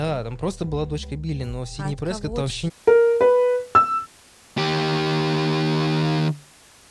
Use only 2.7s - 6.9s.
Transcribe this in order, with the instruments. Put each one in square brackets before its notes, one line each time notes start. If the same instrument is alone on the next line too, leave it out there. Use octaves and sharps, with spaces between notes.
[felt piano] A#4
B4
E6
[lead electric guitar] D#3 G4